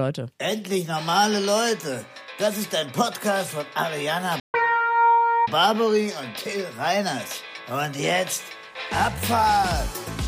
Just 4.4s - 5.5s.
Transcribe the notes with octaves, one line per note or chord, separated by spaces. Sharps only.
A#4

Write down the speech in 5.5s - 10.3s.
Barbary und Till Reiners. Und jetzt Abfahrt.